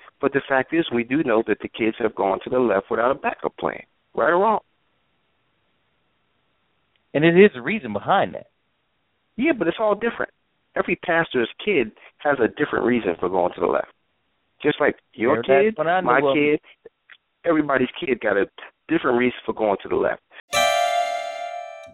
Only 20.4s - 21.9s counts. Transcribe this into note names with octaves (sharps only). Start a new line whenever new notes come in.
D5 E5 F5 G5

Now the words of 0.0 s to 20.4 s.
but the fact is, we do know that the kids have gone to the left without a backup plan. Right or wrong? And it is a reason behind that. Yeah, but it's all different. Every pastor's kid has a different reason for going to the left. Just like your kid, what I knew my kid, everybody's kid got a different reason for going to the left.